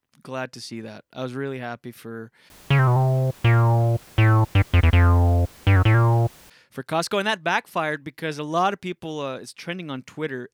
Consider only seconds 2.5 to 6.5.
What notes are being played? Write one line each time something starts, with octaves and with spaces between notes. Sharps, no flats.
C#3
C3
B2
C3
A#2
A2
G2
F2
E2
F2
G2
F#2
A2
A#2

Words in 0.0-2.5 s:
glad to see that. I was really happy for